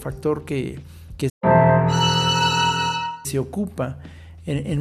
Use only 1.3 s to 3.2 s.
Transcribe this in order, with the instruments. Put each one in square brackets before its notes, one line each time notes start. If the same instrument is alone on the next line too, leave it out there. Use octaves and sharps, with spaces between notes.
[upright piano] E1 F2 [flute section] C5 E5 A5
[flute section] A#5 [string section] E6 F#6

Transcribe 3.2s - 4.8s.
se ocupa en,